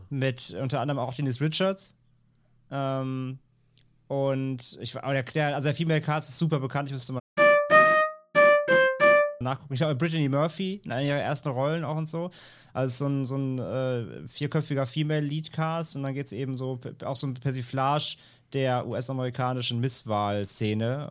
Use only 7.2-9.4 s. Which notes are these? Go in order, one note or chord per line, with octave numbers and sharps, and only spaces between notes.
D5
D#5
D5
C5
D5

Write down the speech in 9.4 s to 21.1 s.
nachgucken. Ich glaube, Brittany Murphy in einer ihrer ersten Rollen auch und so. Also so ein, so ein äh, vierköpfiger Female Lead Cast und dann geht es eben so auch so ein Persiflage der US-amerikanischen Misswahlszene.